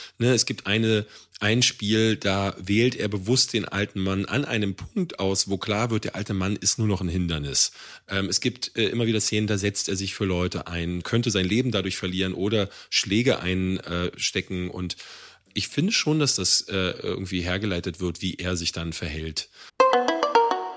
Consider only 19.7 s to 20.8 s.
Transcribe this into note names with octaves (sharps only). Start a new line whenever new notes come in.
C5
B3
E4
D5
A#4
F#4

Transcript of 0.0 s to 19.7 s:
ne, es gibt eine, ein Spiel, da wählt er bewusst den alten Mann an einem Punkt aus, wo klar wird, der alte Mann ist nur noch ein Hindernis. Ähm, es gibt äh, immer wieder Szenen, da setzt er sich für Leute ein, könnte sein Leben dadurch verlieren oder Schläge einstecken und ich finde schon, dass das äh, irgendwie hergeleitet wird, wie er sich dann verhält.